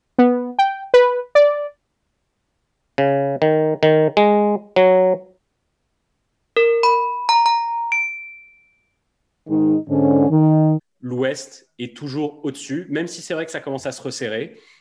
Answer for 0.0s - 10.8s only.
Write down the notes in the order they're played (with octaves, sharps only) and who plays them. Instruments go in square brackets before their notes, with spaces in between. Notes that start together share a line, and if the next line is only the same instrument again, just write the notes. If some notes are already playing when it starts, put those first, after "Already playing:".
[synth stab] B3
G5
B4
D5
[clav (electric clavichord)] C#3
D#3
D#3
G#3
F#3
[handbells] A#4
B5
A#5
A#5
D7
[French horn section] G#2 D#3 G#3 D#4
G#2 D3 C#4
D#3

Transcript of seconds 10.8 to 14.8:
l'Ouest est toujours au-dessus, même si c'est vrai que ça commence à se resserrer.